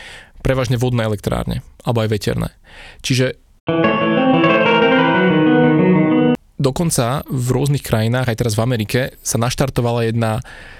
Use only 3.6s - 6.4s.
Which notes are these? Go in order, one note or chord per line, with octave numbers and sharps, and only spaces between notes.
E3
A3 C#5
E3
C4
E3
C#5
A3 C5
E3 A#4
C4 A#4
C5
E3 B4
F#3
D#3
B3
D#3
F#3
D#3
B3